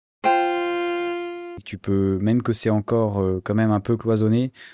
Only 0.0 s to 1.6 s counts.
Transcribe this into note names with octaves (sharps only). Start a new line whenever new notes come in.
F4 C5 G5